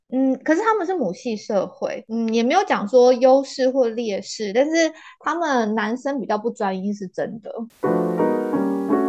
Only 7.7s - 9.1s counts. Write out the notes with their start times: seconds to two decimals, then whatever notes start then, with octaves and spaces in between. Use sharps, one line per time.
7.83 F3 A3 D4 F#4 B4
8.18 G#3 B3 D#4 F#4 A#4
8.53 G3 A#3 C#4
8.89 A3 C#4 F#4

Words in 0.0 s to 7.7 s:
嗯，可是他们是母系社会，嗯，也没有讲说优势或劣势，但是他们男生比较不专一是真的。